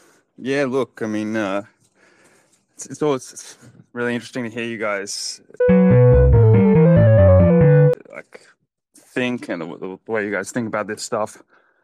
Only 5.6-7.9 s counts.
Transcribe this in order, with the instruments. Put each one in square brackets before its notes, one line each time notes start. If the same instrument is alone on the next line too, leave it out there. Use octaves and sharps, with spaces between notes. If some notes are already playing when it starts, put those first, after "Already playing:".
Already playing: [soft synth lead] B4
[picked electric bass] F#3
B2
C2
[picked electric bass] A2 [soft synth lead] A#4
[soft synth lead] A4
[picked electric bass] G3 [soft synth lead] A#4
[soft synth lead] A4
[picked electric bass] E3 [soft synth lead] A#4
[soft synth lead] C5
[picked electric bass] A2 [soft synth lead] D5
[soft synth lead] C#5
[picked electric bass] F#2 [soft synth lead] D5
[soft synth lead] C#5
[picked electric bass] F3 [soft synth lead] D5
[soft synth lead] B4
[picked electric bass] D3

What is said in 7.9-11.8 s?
like think and the, the way you guys think about this stuff.